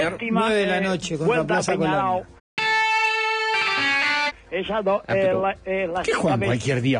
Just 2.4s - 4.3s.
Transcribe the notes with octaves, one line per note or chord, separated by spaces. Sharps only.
A4
G4
A4
G4
C#4
D4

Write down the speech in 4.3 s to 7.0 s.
Esa do- Ah, eh, la, eh, la ¿Qué juegan cualquier día?